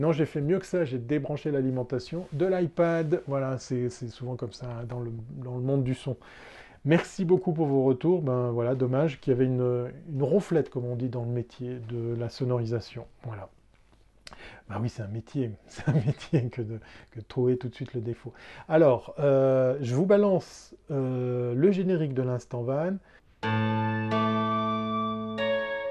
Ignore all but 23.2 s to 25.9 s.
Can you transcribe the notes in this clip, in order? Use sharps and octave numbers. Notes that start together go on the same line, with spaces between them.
A2 A5
A3 D6
C#5 A#5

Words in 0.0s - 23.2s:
Non, j'ai fait mieux que ça, j'ai débranché l'alimentation de l'iPad. Voilà, c'est souvent comme ça dans le, dans le monde du son. Merci beaucoup pour vos retours. Ben voilà, dommage qu'il y avait une, une ronflette, comme on dit dans le métier de la sonorisation. Voilà. Bah oui, c'est un métier, c'est un métier que de, trouver tout de suite le défaut. Alors, euh, je vous balance euh, le générique de l'instant van,